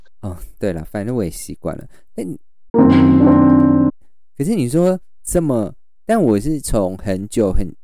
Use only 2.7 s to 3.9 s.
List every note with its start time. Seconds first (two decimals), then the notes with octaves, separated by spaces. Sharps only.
2.74 A#3
2.78 F#2 D#3 C4
3.20 D4
3.27 C4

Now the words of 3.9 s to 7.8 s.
可是你说这么，但我是从很久很。